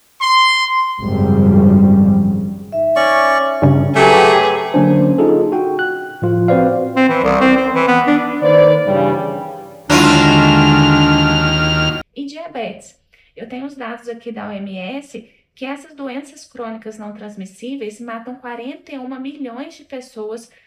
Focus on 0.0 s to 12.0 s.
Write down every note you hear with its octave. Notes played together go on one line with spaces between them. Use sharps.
C6
G#1 F#2 C#3 F3 G3
D#4 E5
C#4 D5 C#6
G2 C#3
F#3 A3 G4 G#4 B4
D3 F#3 A#3 C#4 D4 C5
D#4 F4 G#4 A4
F#4 G5
F#6
A2 F3 F4
C4 F#4 B4 C5 D5 F5
C4
E3
C2
C4
C4
E3
B3
D4
D#3 A#3 B4 C5 D5
G2 C#3 E3 G3
D#2 D3 F#3 G#3 D4 E4 F4 F6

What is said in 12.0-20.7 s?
e diabetes. Eu tenho os dados aqui da OMS que essas doenças crônicas não transmissíveis matam 41 milhões de pessoas